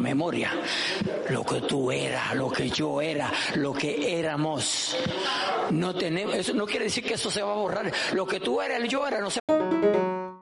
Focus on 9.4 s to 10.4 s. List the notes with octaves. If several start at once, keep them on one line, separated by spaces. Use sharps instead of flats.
D#4
F#3
E4
G#3
F#3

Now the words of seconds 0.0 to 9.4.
memoria lo que tú eras, lo que yo era, lo que éramos. No tenemos, eso no quiere decir que eso se va a borrar. Lo que tú eras, el yo era, no se